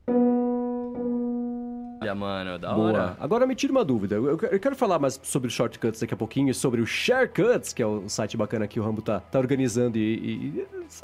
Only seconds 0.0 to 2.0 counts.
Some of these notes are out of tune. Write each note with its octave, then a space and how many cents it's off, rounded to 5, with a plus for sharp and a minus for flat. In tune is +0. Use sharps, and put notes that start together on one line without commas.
B3 -20
B3 -40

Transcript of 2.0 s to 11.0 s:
Olha, mano, da Boa. hora. Agora me tira uma dúvida. Eu, eu quero falar mais sobre os shortcuts daqui a pouquinho e sobre o Sharecuts, que é o site bacana que o Rambo tá, tá organizando e, e- e